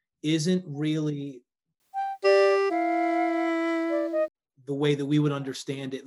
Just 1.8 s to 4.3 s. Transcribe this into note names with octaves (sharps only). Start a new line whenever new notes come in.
G5
G4 D5
E4 F5
D5
D#5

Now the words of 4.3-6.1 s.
the way that we would understand it.